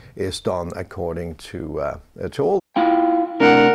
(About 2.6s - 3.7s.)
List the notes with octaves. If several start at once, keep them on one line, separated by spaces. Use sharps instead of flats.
E4 F4 G5
A2 C3 D4 A#4 F#5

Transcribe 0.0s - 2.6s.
is done according to all